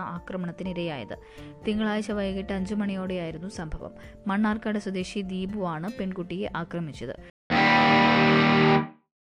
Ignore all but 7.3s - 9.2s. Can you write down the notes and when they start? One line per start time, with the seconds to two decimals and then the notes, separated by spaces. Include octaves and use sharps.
7.51 D#2 G3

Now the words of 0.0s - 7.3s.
ആക്രമണത്തിനിരയായത്. തിങ്കളാഴ്ച വൈകിട്ട് അഞ്ചു മണിയോടെയായിരുന്നു സംഭവം. മണ്ണാർക്കാട് സ്വദേശി ദീപുവാണ് പെൺകുട്ടിയെ ആക്രമിച്ചത്.